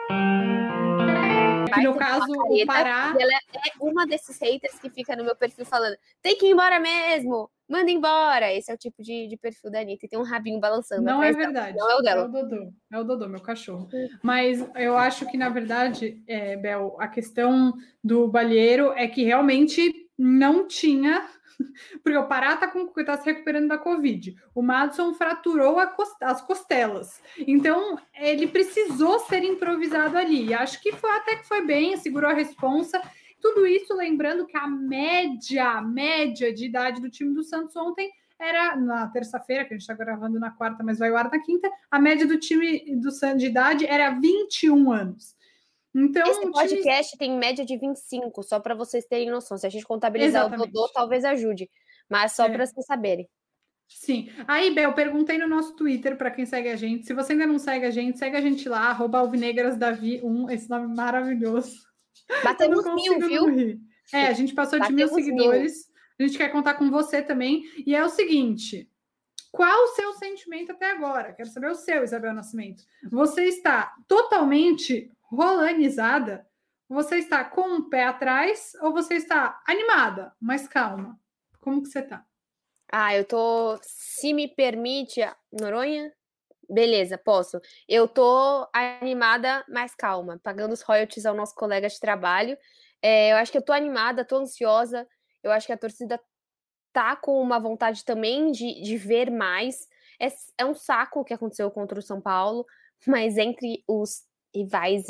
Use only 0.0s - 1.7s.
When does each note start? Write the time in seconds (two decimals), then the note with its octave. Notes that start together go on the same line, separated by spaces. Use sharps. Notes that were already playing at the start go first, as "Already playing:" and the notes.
Already playing: A#4
0.10 G3
0.40 A#3
0.69 F3
1.00 A#3
1.08 E4
1.15 F4
1.23 G4
1.30 E3 A4